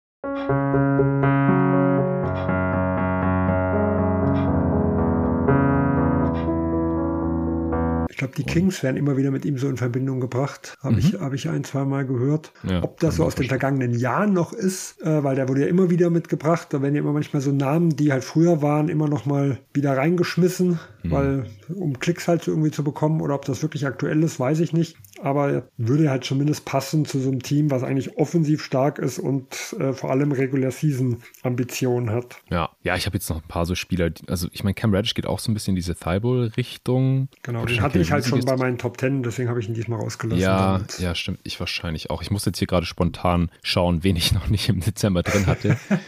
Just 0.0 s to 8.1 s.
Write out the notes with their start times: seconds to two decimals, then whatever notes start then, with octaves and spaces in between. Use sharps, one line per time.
0.24 C#4
0.49 C#3
0.74 C#3
0.99 C#3
1.23 C#3
1.48 F#3
1.73 C#4
1.98 C#3
2.23 F#2
2.49 F#2
2.73 F#2
2.97 F#2
3.22 F#2
3.48 F#2
3.73 G#3
3.98 F#2
4.23 C#3
4.47 E2
4.72 G#3
4.98 E2
5.23 E2
5.48 C#3
5.72 E2
5.97 E2
6.22 E4
6.48 E4
6.72 E3
6.97 C#4
7.22 E2
7.47 E3
7.72 E2